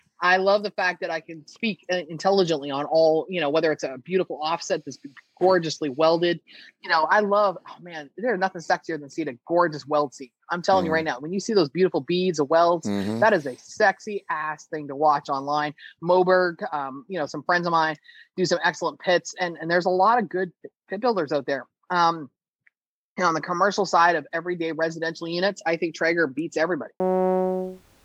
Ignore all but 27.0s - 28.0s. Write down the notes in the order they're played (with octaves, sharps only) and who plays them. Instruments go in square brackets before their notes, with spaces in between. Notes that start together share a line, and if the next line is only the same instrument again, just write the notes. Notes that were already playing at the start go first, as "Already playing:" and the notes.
Already playing: [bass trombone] F#3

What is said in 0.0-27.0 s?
i love the fact that i can speak uh, intelligently on all you know whether it's a beautiful offset that's gorgeously welded you know i love oh man there's nothing sexier than seeing a gorgeous weld seam i'm telling you Mhm. right now when you see those beautiful beads of welds Mhm. that is a sexy ass thing to watch online moberg um, you know some friends of mine do some excellent pits and and there's a lot of good pit builders out there um know, on the commercial side of everyday residential units, I think Traeger beats everybody.